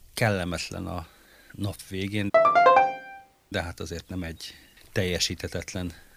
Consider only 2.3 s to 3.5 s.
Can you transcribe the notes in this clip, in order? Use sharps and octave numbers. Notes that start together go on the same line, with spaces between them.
E5
D6
F5
C5
G5